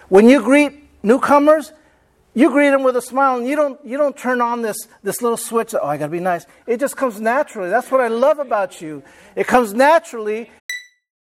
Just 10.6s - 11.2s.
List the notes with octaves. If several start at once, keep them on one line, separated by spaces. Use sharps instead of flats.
B6